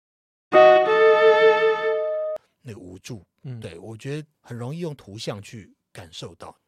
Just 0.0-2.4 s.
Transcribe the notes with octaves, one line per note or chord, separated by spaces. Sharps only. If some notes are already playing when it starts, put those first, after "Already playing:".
F#4 D#5
A4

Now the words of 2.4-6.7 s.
那个无助。嗯，对，我觉得很容易用图像去感受到。